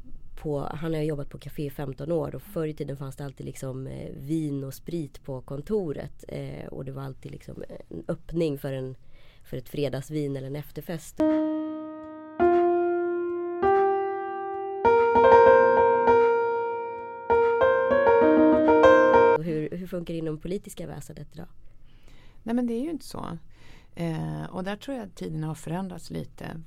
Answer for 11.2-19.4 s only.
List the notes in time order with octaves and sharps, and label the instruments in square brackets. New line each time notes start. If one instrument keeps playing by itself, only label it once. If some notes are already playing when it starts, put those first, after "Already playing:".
Already playing: [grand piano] D#4
F4
G4
A#4
A#4
C5
A#4
C5
A#4
A#4
A#4
C5
C#5
A#4
D#4
D#4
D#4
A#4
C5
A#4